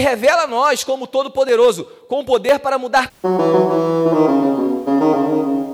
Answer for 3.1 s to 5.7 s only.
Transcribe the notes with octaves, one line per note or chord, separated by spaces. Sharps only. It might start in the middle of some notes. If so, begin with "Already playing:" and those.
F#3
E3
F#3
E3
E3
D#3
C#3
C#3
B2
C#3
D#3
C#3
D#3
C#3